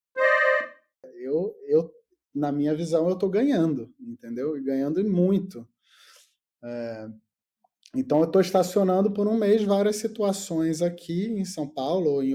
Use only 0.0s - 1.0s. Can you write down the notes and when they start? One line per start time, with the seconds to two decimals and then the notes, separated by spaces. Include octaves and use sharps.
0.17 C5
0.20 D#5
0.23 D5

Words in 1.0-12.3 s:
eu, eu na minha visão, eu estou ganhando, entendeu? E ganhando muito. É, então, eu estou estacionando por um mês várias situações aqui em São Paulo ou em